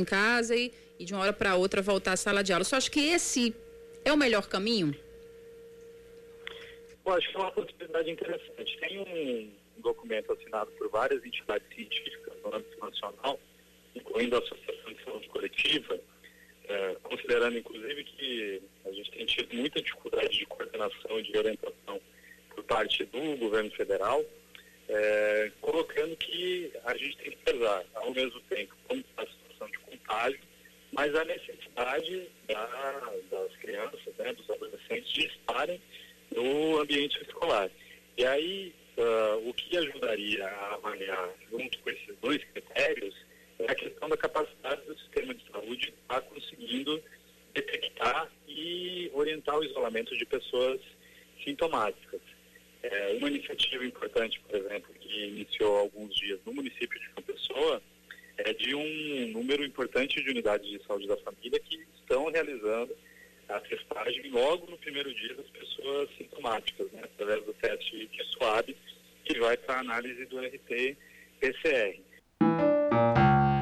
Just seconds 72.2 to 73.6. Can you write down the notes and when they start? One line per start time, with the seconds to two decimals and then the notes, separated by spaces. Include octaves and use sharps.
72.41 E3
72.59 D4
72.91 A#2
73.16 C#2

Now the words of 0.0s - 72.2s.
casa e, e de uma hora para outra voltar à sala de aula. Só acho que esse é o melhor caminho. Eu acho que é uma possibilidade interessante. Tem um documento assinado por várias entidades científicas no âmbito nacional, incluindo a Associação de Saúde Coletiva, é, considerando inclusive que a gente tem tido muita dificuldade de coordenação e de orientação por parte do governo federal, é, colocando que a gente tem que pesar, ao mesmo tempo, como está a situação de contágio, mas a necessidade da, das crianças, né, dos adolescentes, de estarem no ambiente escolar. E aí, uh, o que ajudaria a avaliar, junto com esses dois critérios, é a questão da capacidade do sistema de saúde estar conseguindo detectar e orientar o isolamento de pessoas sintomáticas. É, uma iniciativa importante, por exemplo, que iniciou alguns dias no município de João Pessoa, é de um número importante de unidades de saúde da família que estão realizando a testagem logo no primeiro dia das pessoas sintomáticas, né, através do teste de SWAB, que vai para a análise do RT-PCR.